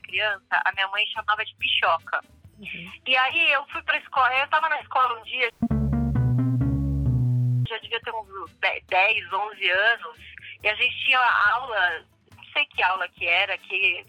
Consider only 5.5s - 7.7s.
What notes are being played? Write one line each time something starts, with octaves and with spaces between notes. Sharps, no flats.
A#3
C#2 A3
A#3
B2 B3
C4
C#2 C#4
B2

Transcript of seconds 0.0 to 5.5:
criança, a minha mãe chamava de pichoca. E aí eu fui pra escola, eu tava na escola um dia,